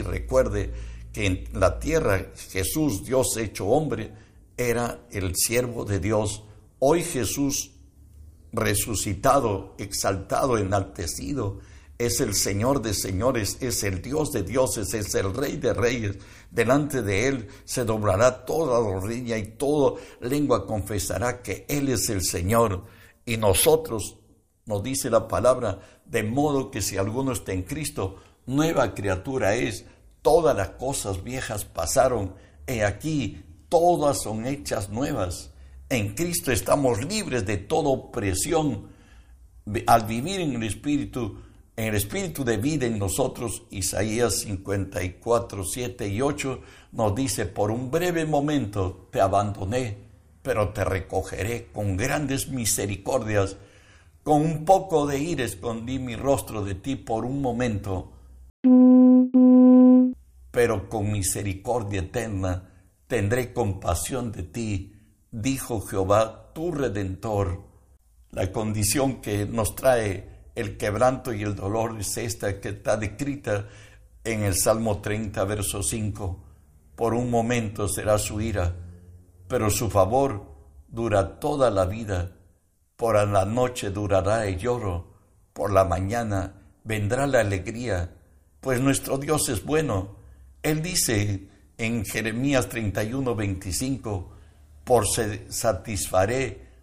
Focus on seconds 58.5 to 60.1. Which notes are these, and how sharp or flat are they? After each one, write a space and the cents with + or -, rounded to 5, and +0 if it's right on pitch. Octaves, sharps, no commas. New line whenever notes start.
B3 +40
B3 +40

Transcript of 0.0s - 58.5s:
Recuerde que en la tierra Jesús, Dios hecho hombre, era el siervo de Dios. Hoy Jesús resucitado, exaltado, enaltecido, es el Señor de señores, es el Dios de dioses, es el Rey de reyes. Delante de Él se doblará toda rodilla y toda lengua confesará que Él es el Señor. Y nosotros, nos dice la palabra, de modo que si alguno está en Cristo, nueva criatura es. Todas las cosas viejas pasaron, y aquí todas son hechas nuevas. En Cristo estamos libres de toda opresión. Al vivir en el Espíritu, en el Espíritu de vida en nosotros, Isaías 54, 7 y 8 nos dice, por un breve momento te abandoné, pero te recogeré con grandes misericordias. Con un poco de ira escondí mi rostro de ti por un momento,